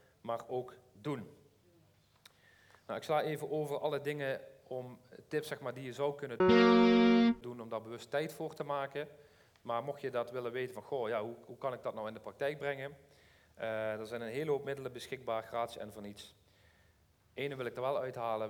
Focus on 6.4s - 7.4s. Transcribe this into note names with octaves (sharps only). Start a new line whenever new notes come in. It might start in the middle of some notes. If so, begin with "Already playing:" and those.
Already playing: F#3
A#3